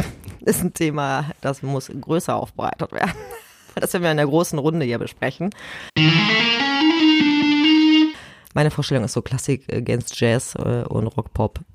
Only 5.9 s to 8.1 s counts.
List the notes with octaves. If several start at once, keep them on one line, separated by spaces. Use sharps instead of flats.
D#3
E3
G#3
A3
A#3
C#4
D#4
E4
D#4
D4
D4
D#4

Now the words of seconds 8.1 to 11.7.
Meine Vorstellung ist so Klassik against Jazz äh, und Rock-Pop